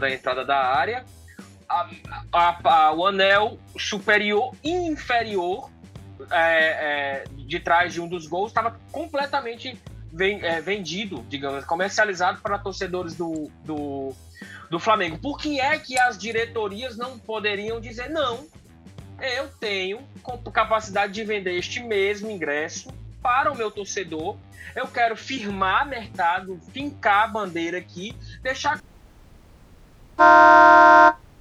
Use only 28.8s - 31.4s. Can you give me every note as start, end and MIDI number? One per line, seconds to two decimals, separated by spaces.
30.19 31.08 63
30.19 31.08 65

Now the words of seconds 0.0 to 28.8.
da entrada da área, a, a, a, o anel superior e inferior é, é, de trás de um dos gols estava completamente é, vendido, digamos, comercializado para torcedores do, do, do Flamengo. Por que é que as diretorias não poderiam dizer não? Eu tenho capacidade de vender este mesmo ingresso para o meu torcedor. Eu quero firmar mercado, fincar a bandeira aqui, deixar